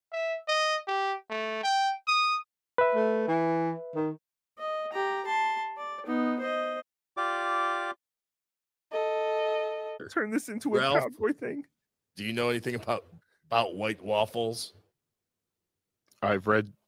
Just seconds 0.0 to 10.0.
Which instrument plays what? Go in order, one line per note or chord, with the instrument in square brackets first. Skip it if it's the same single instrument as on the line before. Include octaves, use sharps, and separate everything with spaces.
[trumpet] E5
D#5
G4
A3
G5
D#6
[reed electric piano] B4 E5
[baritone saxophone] A3
E3
D#3
[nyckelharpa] D#5
G4 A#5
A5 C6
D5
B3 D#4
C5 D#5
[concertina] F4 G4 D5 D6
[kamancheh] A4 D#5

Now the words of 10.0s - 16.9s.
don't turn this into a Ralph? cowboy thing. Do you know anything about about white waffles? I've read